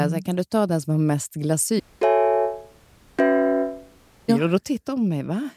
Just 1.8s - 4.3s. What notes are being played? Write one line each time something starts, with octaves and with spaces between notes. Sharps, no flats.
F#4 A4 C#5 E5 G#5
C#4 F#4 B4 E5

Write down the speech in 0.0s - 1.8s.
jag så här, kan du ta den som har mest glasyr?